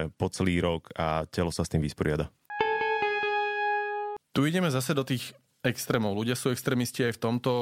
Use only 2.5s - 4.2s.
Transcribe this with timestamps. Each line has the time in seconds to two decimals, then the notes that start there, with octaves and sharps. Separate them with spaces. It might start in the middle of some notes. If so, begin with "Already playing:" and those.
Already playing: G#5
2.61 A4
2.81 A4
3.02 G#4
3.23 G#4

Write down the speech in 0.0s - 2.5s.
po celý rok a telo sa s tým vysporiada.